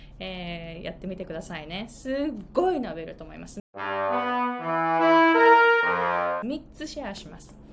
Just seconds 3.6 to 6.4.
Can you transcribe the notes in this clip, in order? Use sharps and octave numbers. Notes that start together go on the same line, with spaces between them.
G2
B3
E3
E4
A#4
F2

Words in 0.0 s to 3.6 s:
えー、やってみてくださいね。すっごい伸びると思います。